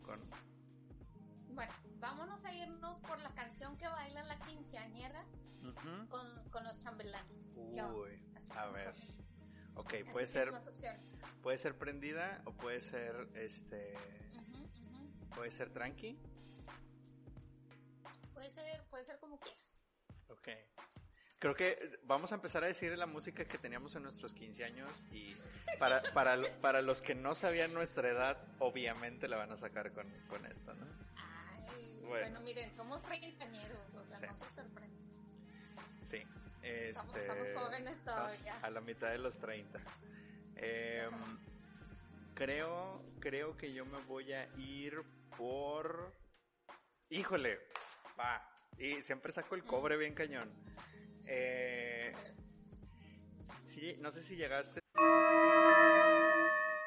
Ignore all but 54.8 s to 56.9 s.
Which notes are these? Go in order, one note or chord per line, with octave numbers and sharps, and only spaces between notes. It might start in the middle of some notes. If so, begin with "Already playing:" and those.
E4 D#5 C#6
A6 A#6